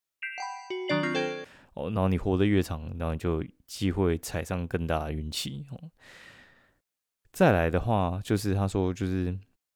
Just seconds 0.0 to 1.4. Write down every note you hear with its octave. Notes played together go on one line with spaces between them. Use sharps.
G6 B6 C7 D7 E7 F7
F#5 G5 B5
F#4
D#3 F#3 D4 D5 C7 F#7
C4 F4 C#6 F6 A#6
A4 C5 G5 G#6 D7